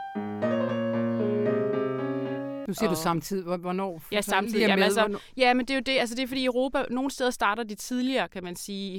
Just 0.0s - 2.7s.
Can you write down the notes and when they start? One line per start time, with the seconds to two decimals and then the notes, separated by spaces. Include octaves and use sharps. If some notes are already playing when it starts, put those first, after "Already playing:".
Already playing: G5
0.15 G#2
0.42 A#2 D#5
0.51 C#5
0.60 C5
0.67 A#2 C#5
0.93 A#2
1.19 G#3
1.46 C3 D#5
1.73 C3
1.98 C#4
2.25 C#4